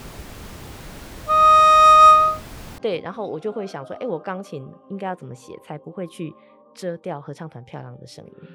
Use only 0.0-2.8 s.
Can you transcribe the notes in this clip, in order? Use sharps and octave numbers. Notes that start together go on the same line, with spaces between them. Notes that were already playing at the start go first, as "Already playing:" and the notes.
D#5